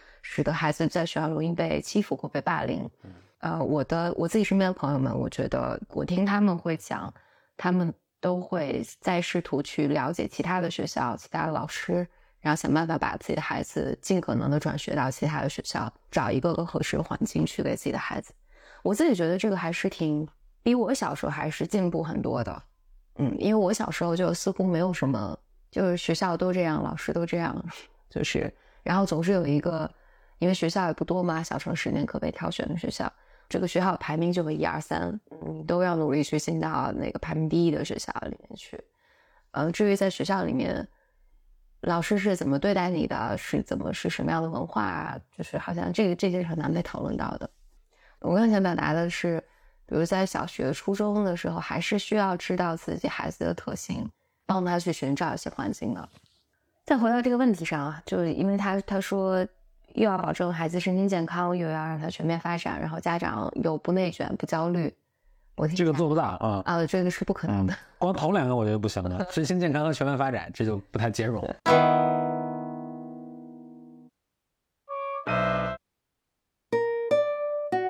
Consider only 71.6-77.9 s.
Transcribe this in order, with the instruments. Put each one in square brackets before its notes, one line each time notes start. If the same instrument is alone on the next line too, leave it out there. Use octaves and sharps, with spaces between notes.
[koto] D#3 B3 E4
[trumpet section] C#5 D6
[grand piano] B1 D#7 [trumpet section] D4 B4 D#5 [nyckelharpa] C5 E5
[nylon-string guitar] A#4
D5
F#4